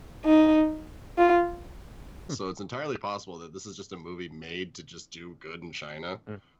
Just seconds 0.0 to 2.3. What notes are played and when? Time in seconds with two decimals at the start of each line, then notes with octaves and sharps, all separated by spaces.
0.25 D#4
1.18 F4